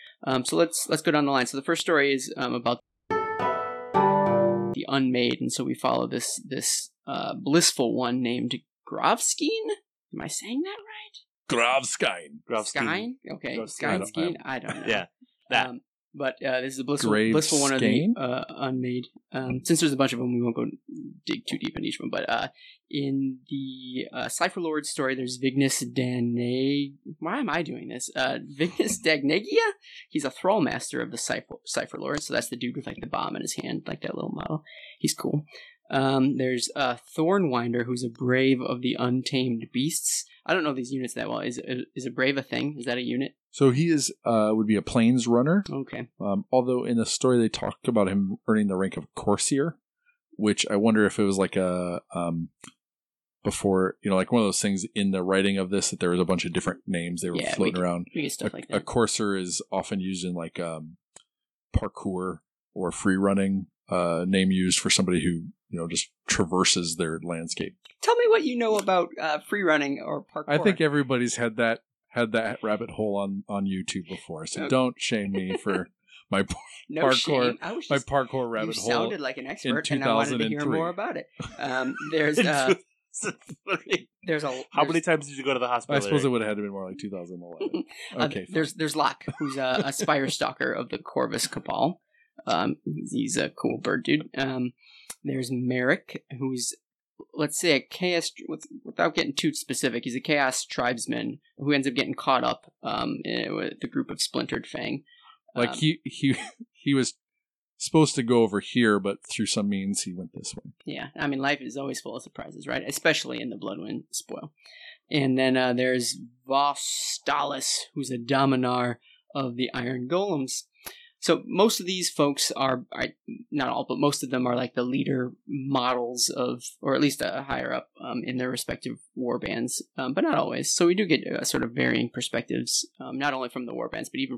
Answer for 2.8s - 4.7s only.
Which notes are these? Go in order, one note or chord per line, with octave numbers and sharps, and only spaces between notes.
A4
B3 E5
D3 G3 D4
A#2